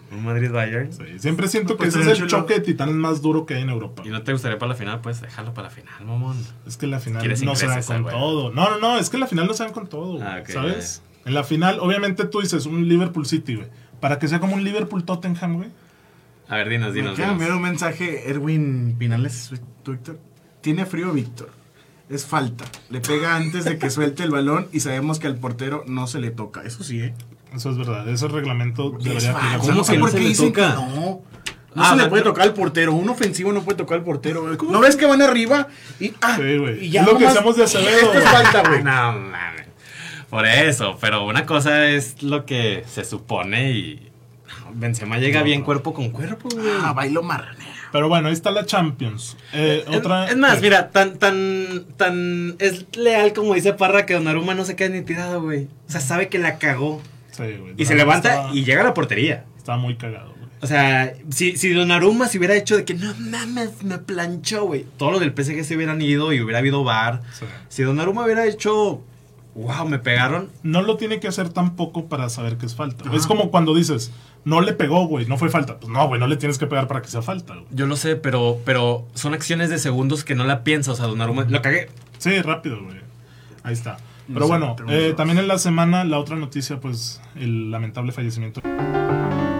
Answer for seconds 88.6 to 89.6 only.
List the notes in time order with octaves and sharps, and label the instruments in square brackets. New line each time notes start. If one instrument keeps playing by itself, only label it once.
[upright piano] C#4 [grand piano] F4
[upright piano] D3 [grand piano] G4
[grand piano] F4 [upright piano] G4
[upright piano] D3
G2
[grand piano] C#4
[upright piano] E3 [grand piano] D4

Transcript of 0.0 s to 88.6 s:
Un Madrid-Bayern. Sí, siempre siento No, que pues, ese es el choque de titanes más duro que hay en Europa. ¿Y no te gustaría para la final? Pues déjalo para la final, mamón. Es que en la final ¿Quieres no se dan con todo. No, no, no, es que en la final no se dan con todo, Ah, ¿sabes? En la final, obviamente tú dices un Liverpool City, güey. Para que sea como un Liverpool Tottenham, güey. A ver, dinos, Me dinos. dinos. enviar un mensaje, Erwin Pinales, Twitter. Tiene frío Víctor. Es falta. Le pega antes de que suelte el balón y sabemos que al portero no se le toca. Eso sí, ¿eh? Eso es verdad. Reglamento Es debería falta. aplicarse. ¿Cómo que no por se qué le dicen que toca? no. No Ah, se le puede tocar al portero. Un ofensivo no puede tocar al portero. ¿No ves que van arriba? Y, ah, Sí, güey. y ya Es lo que hacemos de Acevedo, Esto es falta, güey. no mames. Por eso, pero una cosa es lo que se supone y. Benzema llega bien cuerpo con cuerpo, güey. Ah, bailo marranea. Pero bueno, ahí está la Champions. Eh, Es- otra. Es más, mira, tan, tan, tan es leal como dice Parra que Donnarumma no se queda ni tirado, güey. O sea, sabe que la cagó. Sí, güey. Y se levanta estaba- y llega a la portería. Estaba muy cagado, güey. O sea, si, si Donnarumma se hubiera hecho de que no mames, me planchó, güey. Todos los del PSG se hubieran ido y hubiera habido bar. Sí. Si Donnarumma hubiera hecho, wow, me pegaron. No lo tiene que hacer tampoco para saber que es falta. Ajá. Es como cuando dices, no le pegó, güey, no fue falta. Pues no, güey, no le tienes que pegar para que sea falta, güey. Yo lo sé, pero, pero son acciones de segundos que no la piensa. O sea, Donnarumma, lo cagué. Sí, rápido, güey. Ahí está. Pero No bueno, eh, también en la semana, la otra noticia, pues, el lamentable fallecimiento